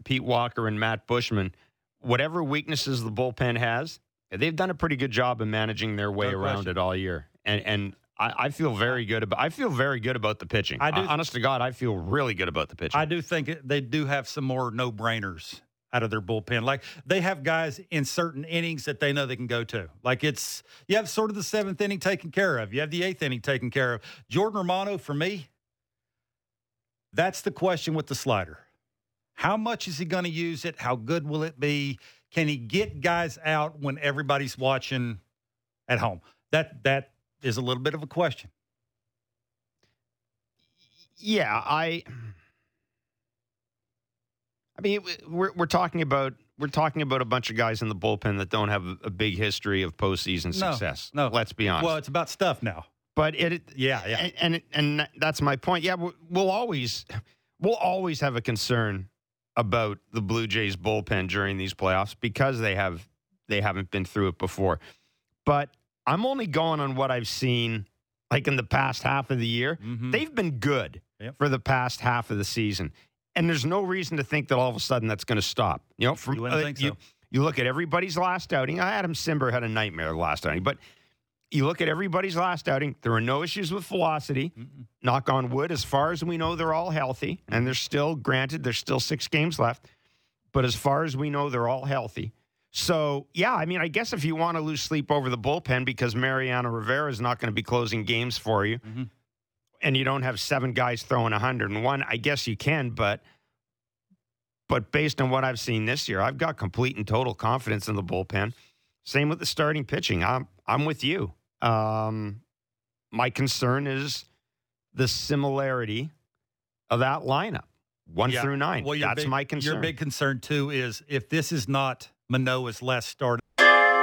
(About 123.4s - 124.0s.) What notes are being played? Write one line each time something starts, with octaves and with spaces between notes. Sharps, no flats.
C4 F4 G#4 D5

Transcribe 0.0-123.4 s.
Pete Walker, and Matt Buschmann, whatever weaknesses the bullpen has, they've done a pretty good job of managing their way no around question. it all year. And and I, I, feel very good about I feel very good about the pitching. I do, honest to God, I feel really good about the pitching. I do think they do have some more no brainers out of their bullpen. Like they have guys in certain innings that they know they can go to. Like it's you have sort of the seventh inning taken care of. You have the eighth inning taken care of. Jordan Romano, for me, that's the question with the slider. How much is he going to use it? How good will it be? Can he get guys out when everybody's watching at home? That that is a little bit of a question. Yeah, I I mean, we're we're talking about we're talking about a bunch of guys in the bullpen that don't have a big history of postseason success. No, let's be honest. Well, it's about stuff now. But it, yeah, yeah, and and, and that's my point. Yeah, we'll always we'll always have a concern about the Blue Jays bullpen during these playoffs because they have they haven't been through it before. But I'm only going on what I've seen like in the past half of the year. Mm-hmm. They've been good yep. for the past half of the season. And there's no reason to think that all of a sudden that's going to stop. You know, from you, uh, you, so. you, look at everybody's last outing. Adam Cimber had a nightmare last outing, but you look at everybody's last outing, there are no issues with velocity. Mm-mm. Knock on wood, as far as we know, they're all healthy. And they're still, granted, there's still six games left. But as far as we know, they're all healthy. So, yeah, I mean, I guess if you want to lose sleep over the bullpen because Mariano Rivera is not going to be closing games for you mm-hmm. and you don't have seven guys throwing 101, I guess you can. But but based on what I've seen this year, I've got complete and total confidence in the bullpen. Same with the starting pitching. I'm I'm with you. Um, my concern is the similarity of that lineup, one yeah. through nine. Well, That's big, my concern. Your big concern, too, is if this is not Manoah's last start